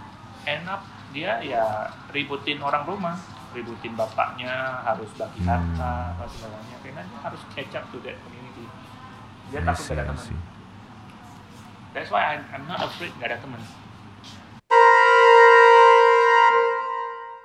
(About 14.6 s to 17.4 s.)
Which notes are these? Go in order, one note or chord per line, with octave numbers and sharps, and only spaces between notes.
A#4 C5 A#5 B5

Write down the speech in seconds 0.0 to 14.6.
up dia ya ributin orang rumah, ributin bapaknya harus bagi Hmm. harta apa segalanya karena dia harus catch up to that community. Dia I takut see, gak ada teman. That's why I'm, I'm not afraid gak ada teman.